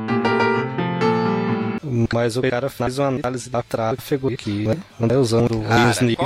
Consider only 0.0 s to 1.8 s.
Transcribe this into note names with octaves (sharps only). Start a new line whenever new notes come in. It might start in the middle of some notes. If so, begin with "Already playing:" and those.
Already playing: A2
A#2 G4
G4 A#4
A3
G4 A#4
C3
F3
A#2 A4
G3
A2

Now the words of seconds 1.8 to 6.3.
Mas o cara faz uma análise da tráfego aqui, né? Não é usando o Cara, sniffer.